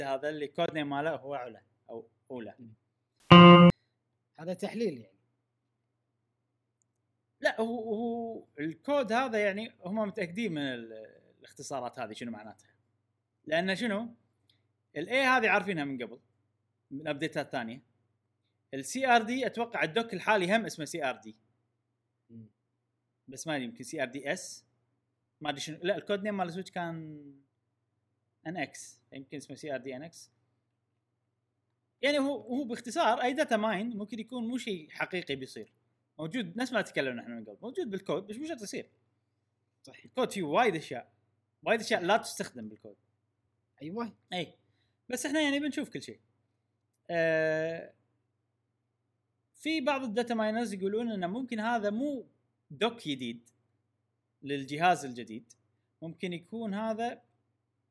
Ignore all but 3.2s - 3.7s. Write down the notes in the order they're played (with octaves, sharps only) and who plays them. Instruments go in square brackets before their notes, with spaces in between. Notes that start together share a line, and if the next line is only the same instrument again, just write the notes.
[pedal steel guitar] F3